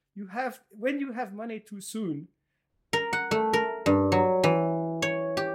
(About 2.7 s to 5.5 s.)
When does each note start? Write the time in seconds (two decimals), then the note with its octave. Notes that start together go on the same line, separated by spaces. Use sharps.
2.93 A#4
3.13 F#5
3.31 A3
3.53 A#4
3.86 G2
4.12 F#3
4.44 E3
5.02 C#5
5.37 G4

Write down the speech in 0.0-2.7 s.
you have when you have money too soon,